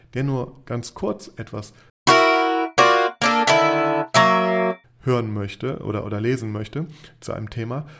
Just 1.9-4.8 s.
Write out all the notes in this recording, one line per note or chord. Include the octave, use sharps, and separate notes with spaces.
E4 F#4 A#4
A#3 F4 F#4 D5
A#3 D4 A4
D3 D#3 E4
F#3 A#3 E5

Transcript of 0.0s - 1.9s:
der nur ganz kurz etwas